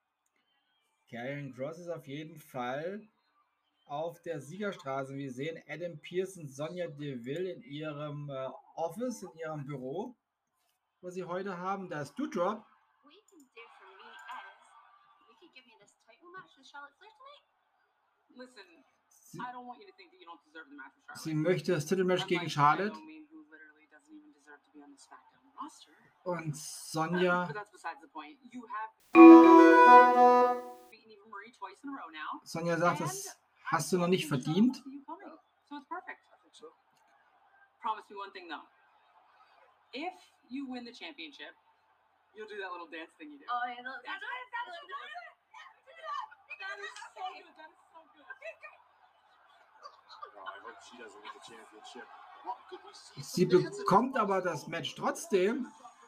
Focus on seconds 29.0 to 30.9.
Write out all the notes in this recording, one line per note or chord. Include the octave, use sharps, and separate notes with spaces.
B3 E4
E4
E4 F#4
B4
B4
B3
B3
B3